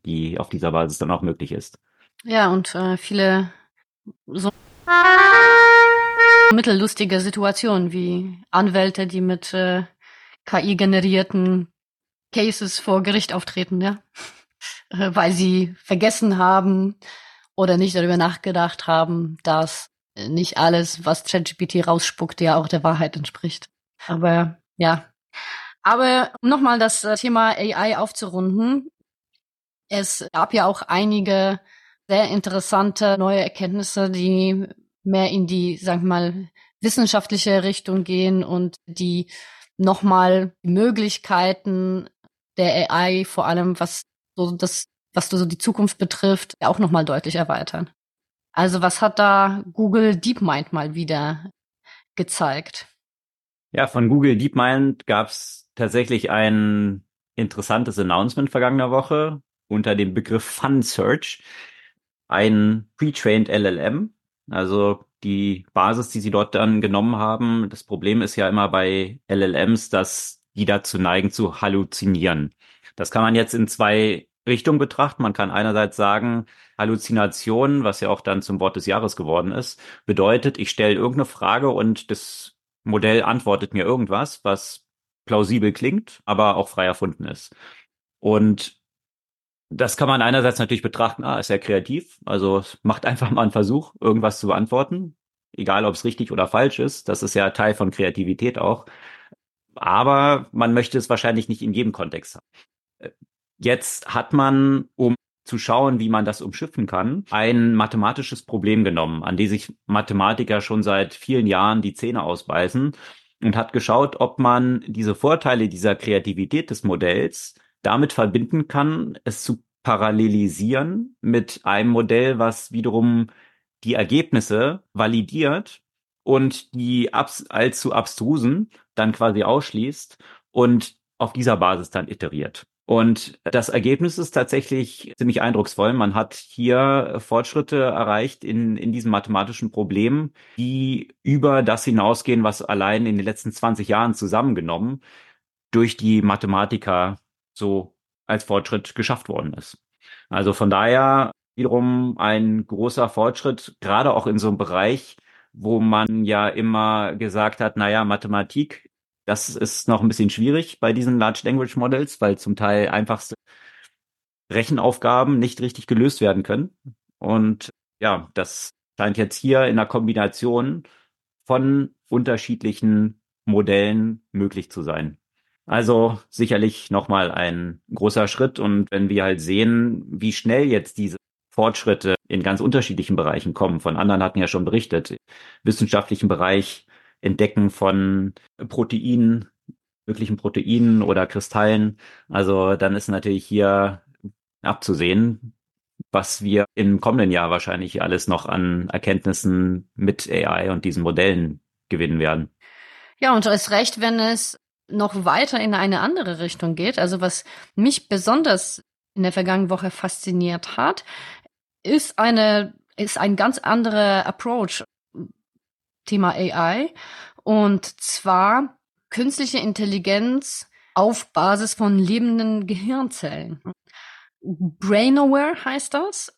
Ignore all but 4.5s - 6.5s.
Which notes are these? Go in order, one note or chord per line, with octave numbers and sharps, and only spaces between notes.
F4
F#4
G4
A#4
A#4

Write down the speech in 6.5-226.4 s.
mittellustige Situationen wie Anwälte, die mit äh, KI-generierten Cases vor Gericht auftreten, ja. äh, weil sie vergessen haben oder nicht darüber nachgedacht haben, dass nicht alles, was ChatGPT rausspuckt, ja auch der Wahrheit entspricht. Aber ja. Aber um nochmal das äh, Thema AI aufzurunden, es gab ja auch einige sehr interessante neue Erkenntnisse, die mehr in die, sag mal, wissenschaftliche Richtung gehen und die nochmal Möglichkeiten der AI, vor allem was so das, was so die Zukunft betrifft, auch nochmal deutlich erweitern. Also was hat da Google DeepMind mal wieder gezeigt? Ja, von Google DeepMind gab es tatsächlich ein interessantes Announcement vergangener Woche unter dem Begriff Fun Search. Ein pre-trained LLM, also die Basis, die sie dort dann genommen haben. Das Problem ist ja immer bei LLMs, dass die dazu neigen zu halluzinieren. Das kann man jetzt in zwei Richtungen betrachten. Man kann einerseits sagen, Halluzination, was ja auch dann zum Wort des Jahres geworden ist, bedeutet, ich stelle irgendeine Frage und das Modell antwortet mir irgendwas, was plausibel klingt, aber auch frei erfunden ist. Und das kann man einerseits natürlich betrachten, ah, ist ja kreativ, also macht einfach mal einen Versuch, irgendwas zu beantworten, egal ob es richtig oder falsch ist. Das ist ja Teil von Kreativität auch. Aber man möchte es wahrscheinlich nicht in jedem Kontext haben. Jetzt hat man, um zu schauen, wie man das umschiffen kann, ein mathematisches Problem genommen, an die sich Mathematiker schon seit vielen Jahren die Zähne ausbeißen und hat geschaut, ob man diese Vorteile dieser Kreativität des Modells damit verbinden kann, es zu parallelisieren mit einem Modell, was wiederum die Ergebnisse validiert und die abs allzu abstrusen dann quasi ausschließt und auf dieser Basis dann iteriert. Und das Ergebnis ist tatsächlich ziemlich eindrucksvoll. Man hat hier Fortschritte erreicht in, in diesem mathematischen Problem, die über das hinausgehen, was allein in den letzten 20 Jahren zusammengenommen durch die Mathematiker so als Fortschritt geschafft worden ist. Also von daher wiederum ein großer Fortschritt, gerade auch in so einem Bereich, wo man ja immer gesagt hat, naja, Mathematik, das ist noch ein bisschen schwierig bei diesen Large Language Models, weil zum Teil einfachste Rechenaufgaben nicht richtig gelöst werden können. Und ja, das scheint jetzt hier in der Kombination von unterschiedlichen Modellen möglich zu sein. Also sicherlich nochmal ein großer Schritt. Und wenn wir halt sehen, wie schnell jetzt diese Fortschritte in ganz unterschiedlichen Bereichen kommen, von anderen hatten ja schon berichtet, wissenschaftlichen Bereich, Entdecken von Proteinen, möglichen Proteinen oder Kristallen. Also dann ist natürlich hier abzusehen, was wir im kommenden Jahr wahrscheinlich alles noch an Erkenntnissen mit AI und diesen Modellen gewinnen werden. Ja, und es recht, wenn es noch weiter in eine andere Richtung geht. Also was mich besonders in der vergangenen Woche fasziniert hat, ist eine, ist ein ganz anderer Approach Thema AI. Und zwar künstliche Intelligenz auf Basis von lebenden Gehirnzellen. Brainaware heißt das.